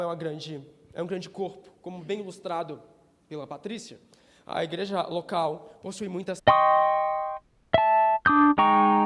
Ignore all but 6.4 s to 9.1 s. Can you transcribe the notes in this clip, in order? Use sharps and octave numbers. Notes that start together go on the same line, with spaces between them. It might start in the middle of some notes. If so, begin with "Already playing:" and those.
D#5 G5 C6 C#6 D#6
E5 A5
D4 D6 D#6 G6
G#3 D#4 G5 A#5 C#6